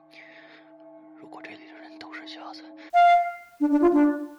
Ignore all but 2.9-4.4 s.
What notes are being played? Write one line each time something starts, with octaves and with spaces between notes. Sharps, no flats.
F5
D4
D4
F4
D4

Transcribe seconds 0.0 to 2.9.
如果这里的人都是瞎子，